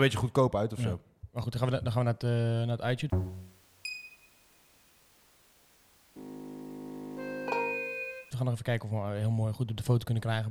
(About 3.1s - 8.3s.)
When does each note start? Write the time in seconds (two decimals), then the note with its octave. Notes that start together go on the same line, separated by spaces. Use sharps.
3.12 F#2
3.85 D#7
6.16 G#1
7.17 C5
7.48 A#4 B4 D#7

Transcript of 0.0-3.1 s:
beetje goedkoop uit of Ja. zo. Maar goed, dan gaan we, dan gaan we naar het, naar het uitshoot.